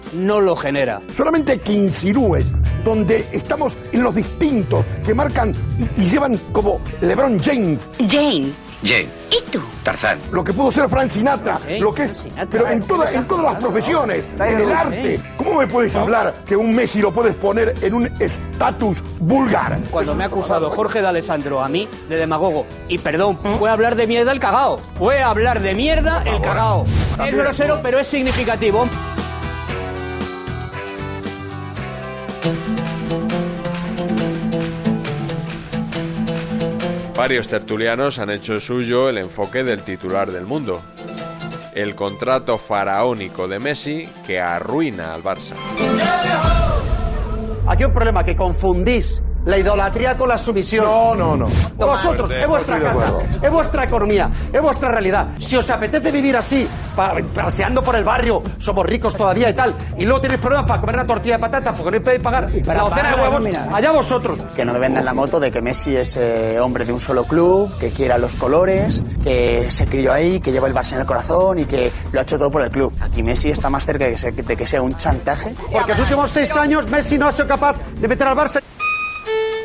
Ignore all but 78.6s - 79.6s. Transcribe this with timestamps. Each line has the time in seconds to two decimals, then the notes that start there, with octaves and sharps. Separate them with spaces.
78.80 D#6
79.26 A4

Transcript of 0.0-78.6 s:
No lo genera. Solamente Quincirúes, donde estamos en los distintos, que marcan y, y llevan como LeBron James. Jane. Jane. ¿Y tú? Tarzán. Lo que pudo ser Frank Sinatra, lo que es. Pero en, toda- en todas las profesiones, en el arte. ¿Cómo me puedes hablar que un Messi lo puedes poner en un estatus vulgar? Cuando me ha acusado Jorge de Alessandro a mí de demagogo, y perdón, fue a hablar de mierda el cagao. Fue a hablar de mierda el cagao. Es grosero, pero es significativo. Varios tertulianos han hecho suyo el enfoque del titular del mundo. El contrato faraónico de Messi que arruina al Barça. Aquí hay un problema, que confundís la idolatría con la sumisión. No, no, no. Vosotros, es vuestra casa, es vuestra economía, es vuestra realidad. Si os apetece vivir así, pa- paseando por el barrio, somos ricos todavía y tal, y luego tenéis problemas para comer una tortilla de patatas porque no podéis pagar para la docena de huevos, allá vosotros. Que no me vendan la moto de que Messi es eh, hombre de un solo club, que quiera los colores, que se crió ahí, que lleva el Barça en el corazón y que lo ha hecho todo por el club. Aquí Messi está más cerca de que, se- de que sea un chantaje. Porque en los últimos seis años Messi no ha sido capaz de meter al Barça